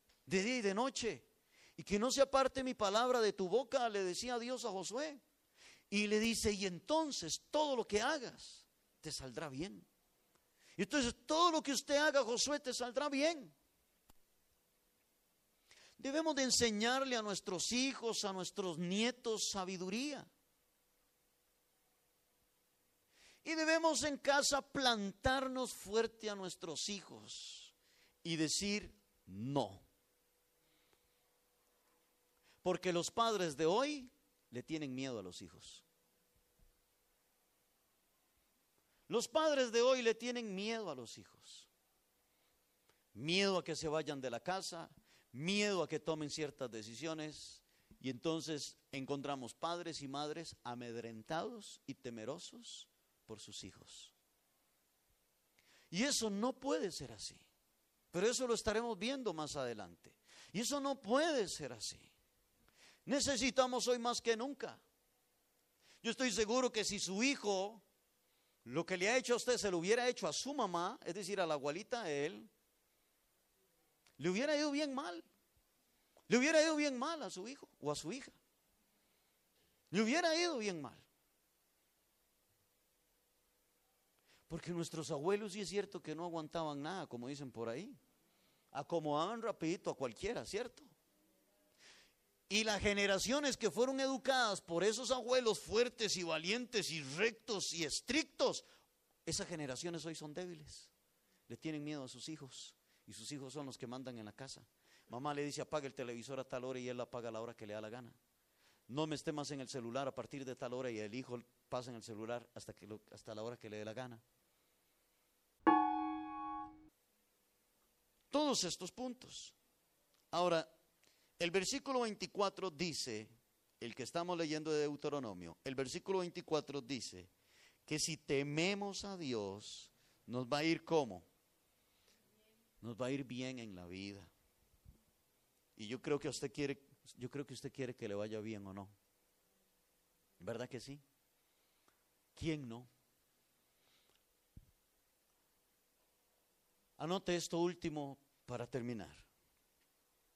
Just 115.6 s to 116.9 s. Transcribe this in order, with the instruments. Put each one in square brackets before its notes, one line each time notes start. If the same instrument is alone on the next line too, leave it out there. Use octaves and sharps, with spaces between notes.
[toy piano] D#4 [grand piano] F#5 G#5 C#6